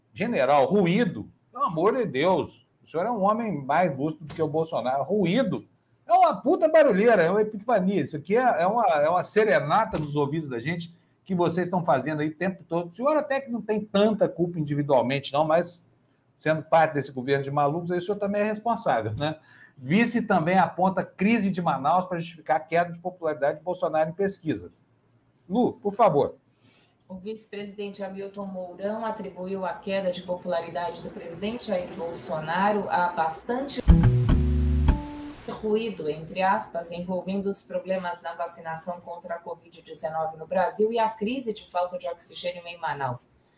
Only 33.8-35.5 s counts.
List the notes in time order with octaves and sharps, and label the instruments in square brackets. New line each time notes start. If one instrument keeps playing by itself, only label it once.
[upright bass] C2 E3
B2
D2 B3
D4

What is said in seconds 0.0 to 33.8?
General, ruído, pelo amor de Deus, o senhor é um homem mais lúcido do que o Bolsonaro. Ruído é uma puta barulheira, é uma epifania. Isso aqui é, é, uma, é uma serenata nos ouvidos da gente que vocês estão fazendo aí o tempo todo. O senhor até que não tem tanta culpa individualmente, não, mas sendo parte desse governo de malucos, aí o senhor também é responsável, né? Vice também aponta crise de Manaus para justificar a queda de popularidade de Bolsonaro em pesquisa. Lu, por favor. O vice-presidente Hamilton Mourão atribuiu a queda de popularidade do presidente Jair Bolsonaro a bastante